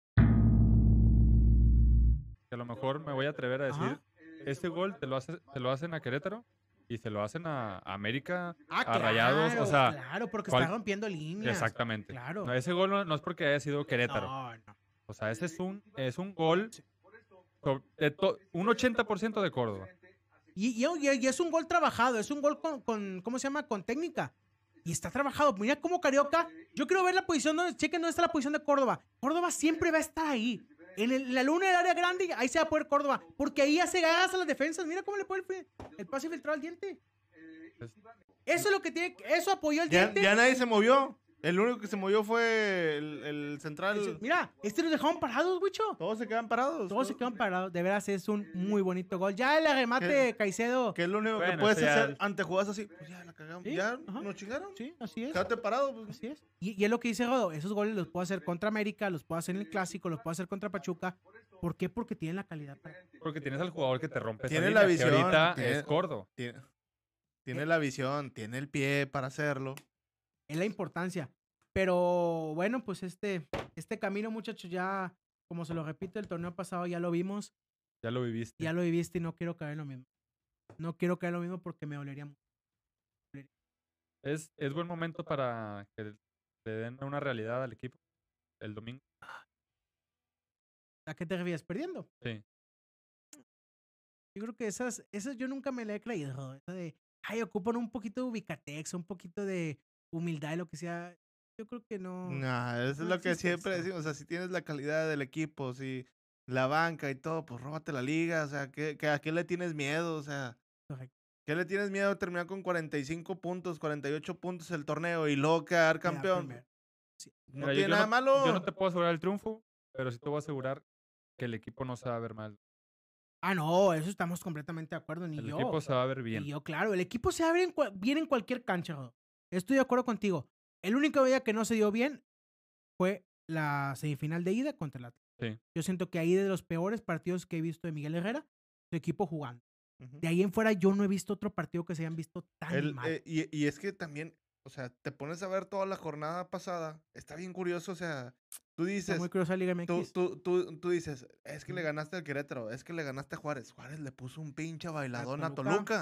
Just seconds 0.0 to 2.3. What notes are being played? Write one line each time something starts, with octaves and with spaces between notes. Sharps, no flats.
A#1 A2 D3 A#3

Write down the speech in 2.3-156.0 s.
que a lo mejor me voy a atrever a decir este gol te lo, hace, te lo hacen a Querétaro y se lo hacen a América, ah, a Rayados, o sea... Claro, porque está rompiendo líneas. Exactamente. Claro. ese gol no, es porque haya sido Querétaro. No, no. O sea, ese es un, es un gol, de un 80% de Córdoba. Y, y, es un gol trabajado, es un gol con, con, ¿cómo se llama? Con técnica. Y está trabajado. Mira cómo Carioca. Yo quiero ver la posición, donde, chequen dónde está la posición de Córdoba. Córdoba siempre va a estar ahí. En, la luna del área grande, ahí se va a poder Córdoba. Porque ahí hace gagas a las defensas. Mira cómo le pone el, el pase filtrado al diente. Eso es lo que tiene. Eso apoyó el diente. Ya nadie se movió. El único que se movió fue el, central. Mira, este nos dejaron parados, Wicho. Todos se quedan parados. Todos, se quedan parados. De veras es un muy bonito gol. Ya el remate Caicedo. Que es lo único que puedes hacer ante jugadas así. Pues ya la cagamos. Ya nos chingaron. Sí, así es. Quédate parado. Pues. Así es. Y, es lo que dice Rodo. Esos goles los puedo hacer contra América, los puedo hacer en el Clásico, los puedo hacer contra Pachuca. ¿Por qué? Porque tienen la calidad. Porque tienes al jugador que te rompe Tiene la visión. ahorita es gordo. Tiene, tiene la visión, tiene el pie para hacerlo. Es la importancia. Pero bueno, pues este, este camino, muchachos, ya, como se lo repito, el torneo pasado ya lo vimos. Ya lo viviste. Ya lo viviste y no quiero caer en lo mismo. No quiero caer en lo mismo porque me dolería mucho. Es, es buen momento para que le den una realidad al equipo el domingo. ¿A qué te refieres? ¿Perdiendo? Sí. Yo creo que esas, esas yo nunca me la he creído. Esa de, ay, ocupan un poquito de ubicatex, un poquito de humildad y lo que sea. Yo creo que no. No, eso es lo que siempre decimos. O sea, si tienes la calidad del equipo, si la banca y todo, pues róbate la liga. O sea, ¿qué, a qué le tienes miedo? O sea, ¿qué le tienes miedo a terminar con 45 puntos, 48 puntos el torneo y luego quedar campeón? No tiene nada malo. Yo no te puedo asegurar el triunfo, pero sí te voy a asegurar que el equipo no se va a ver mal. Ah, no, eso estamos completamente de acuerdo, ni yo. El equipo se va a ver bien. Y yo, claro, el equipo se va a ver bien en cualquier cancha. Estoy de acuerdo contigo. El único día que no se dio bien fue la semifinal de ida contra el Atlético. Yo siento que ahí de los peores partidos que he visto de Miguel Herrera, su equipo jugando. De ahí en fuera yo no he visto otro partido que se hayan visto tan mal. Eh, y, es que también, o sea, te pones a ver toda la jornada pasada, está bien curioso, o sea, tú dices... muy curioso Liga MX. Tú, tú, tú, dices, es que le ganaste al Querétaro, es que le ganaste a Juárez. Juárez le puso un pinche bailadón a Toluca.